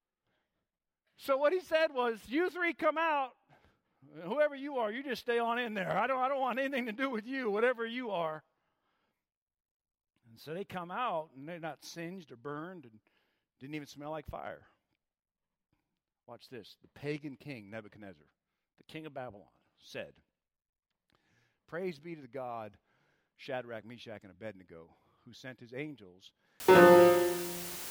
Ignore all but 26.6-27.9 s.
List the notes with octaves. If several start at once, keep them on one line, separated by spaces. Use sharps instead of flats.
F#3
F3